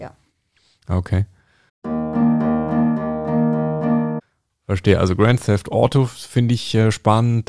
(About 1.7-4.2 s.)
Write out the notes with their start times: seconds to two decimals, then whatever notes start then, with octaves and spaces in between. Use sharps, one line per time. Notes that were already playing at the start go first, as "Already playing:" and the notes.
1.84 D#2
2.13 D#3 A#3 D4
2.40 D#2
2.68 D#3 A#3 D4
2.96 D#2
3.25 D#3 A#3 D4
3.53 D#2
3.81 D#3 A#3 D4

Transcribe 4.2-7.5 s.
Verstehe. Also Grand Theft Auto finde ich äh, spannend.